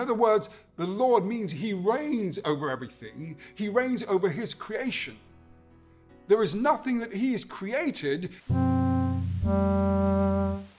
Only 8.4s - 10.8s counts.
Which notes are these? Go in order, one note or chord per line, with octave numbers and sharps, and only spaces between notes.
F#2 B2 F3 C4
F2 G3 A3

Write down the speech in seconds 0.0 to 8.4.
other words, the Lord means he reigns over everything, he reigns over his creation. There is nothing that He has created